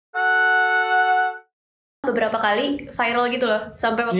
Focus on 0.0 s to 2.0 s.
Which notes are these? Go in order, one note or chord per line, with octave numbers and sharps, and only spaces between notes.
F#4 A4 F#5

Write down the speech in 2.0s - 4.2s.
beberapa kali viral gitu loh. Sampai waktu